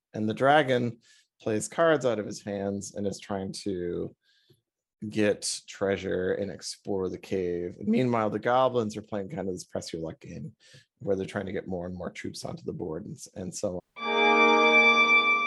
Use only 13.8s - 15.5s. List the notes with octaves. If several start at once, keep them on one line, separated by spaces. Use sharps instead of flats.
A#3 D#4 G#4 D6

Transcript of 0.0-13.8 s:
And the dragon plays cards out of his hands and is trying to get treasure and explore the cave. Meanwhile, the goblins are playing kind of this press your luck game where they're trying to get more and more troops onto the board and, and so